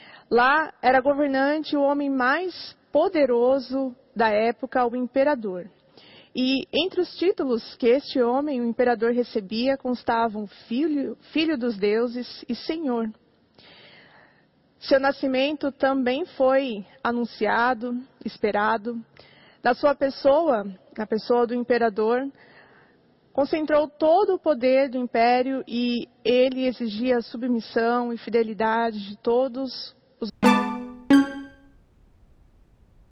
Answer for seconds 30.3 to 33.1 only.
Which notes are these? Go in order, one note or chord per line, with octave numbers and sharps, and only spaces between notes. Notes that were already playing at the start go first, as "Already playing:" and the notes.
G#3 B3 A5 D6
C#4 G6